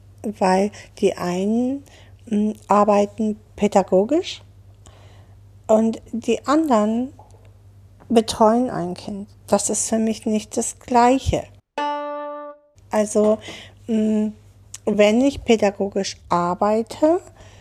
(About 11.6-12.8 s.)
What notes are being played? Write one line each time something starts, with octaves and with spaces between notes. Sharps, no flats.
D4